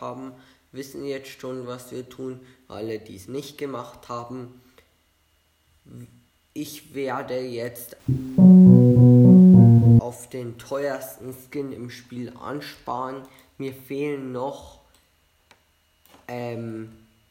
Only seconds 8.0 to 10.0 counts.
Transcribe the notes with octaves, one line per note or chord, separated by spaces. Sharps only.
C3
F#3
B2
B2
F#3
A#2
A#2